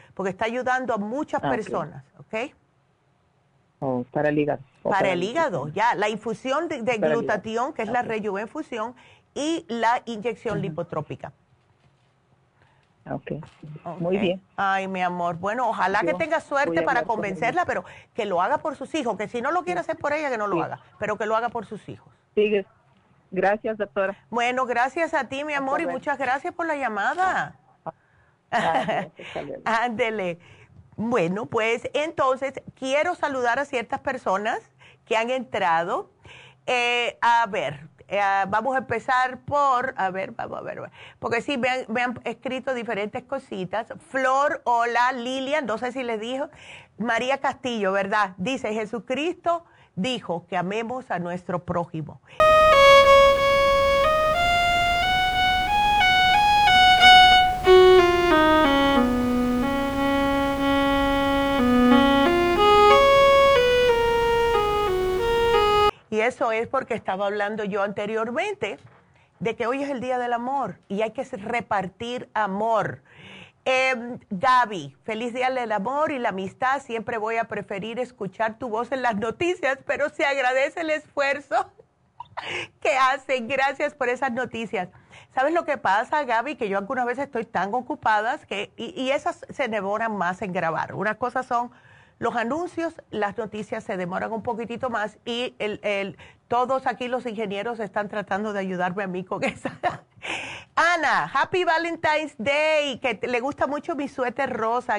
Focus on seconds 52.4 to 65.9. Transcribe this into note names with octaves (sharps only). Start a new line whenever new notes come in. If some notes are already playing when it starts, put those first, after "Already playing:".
Already playing: D#5
C#5
C#5
C#5
D#5
F5
F#5
F#5
G#5
F#5
G#5
F#5
F#5
F#4
F4
D#4
C#4
B3
C#4
C#4
C#4
B3
C#4
F4
G#4
C#5
B4
A#4
G#4
F#4
A#4
G#4